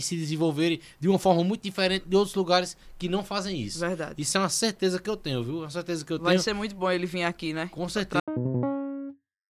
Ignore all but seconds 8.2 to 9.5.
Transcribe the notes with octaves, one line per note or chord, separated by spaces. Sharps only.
D#4
B2
C3
B2
C#4